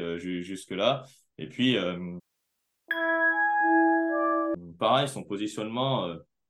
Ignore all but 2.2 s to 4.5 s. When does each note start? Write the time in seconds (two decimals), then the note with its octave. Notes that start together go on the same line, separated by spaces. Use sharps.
2.91 E4 G#6
3.32 G#5
3.63 E4
4.11 D5